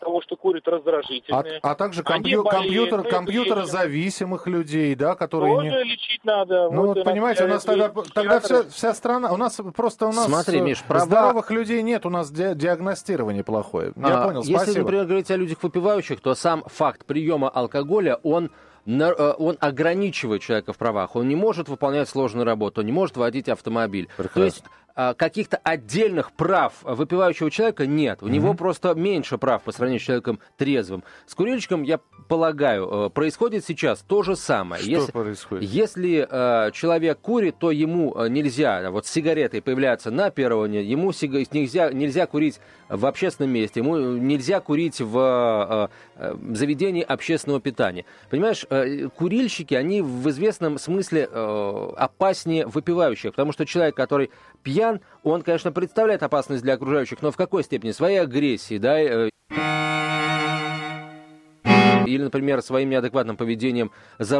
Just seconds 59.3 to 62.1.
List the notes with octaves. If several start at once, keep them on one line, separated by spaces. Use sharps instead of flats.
D#3 F#5
A#2 G3 G#3 B3 F#4 G#4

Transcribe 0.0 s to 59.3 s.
того, что курят, а, раздражительные. а также Они компью- болеют, компьютер, мы компьютерозависимых людей, да, которые Тоже не... лечить надо. Ну, вот, понимаете, у нас тогда, тогда вся, вся страна, у нас просто у нас Смотри, э, Миш, права- здоровых людей нет, у нас ди- диагностирование плохое. Я А, понял, Если, спасибо. например, говорить о людях выпивающих, то сам факт приема алкоголя, он э, он ограничивает человека в правах. Он не может выполнять сложную работу, он не может водить автомобиль. Прекрасно. То есть а, каких-то отдельных прав выпивающего человека нет. У него просто меньше прав по сравнению с человеком трезвым. С курильщиком, я полагаю, э, происходит сейчас то же самое. Что Если, происходит? если э, человек курит, то ему э, нельзя, вот с сигаретой появляться на первое, ему сига- нельзя, нельзя курить в общественном месте, ему нельзя курить в э, э, заведении общественного питания. Понимаешь, э, курильщики, они в известном смысле э, опаснее выпивающих, потому что человек, который пьян, он, конечно, представляет опасность для окружающих, но в какой степени? Своей агрессией, да, э,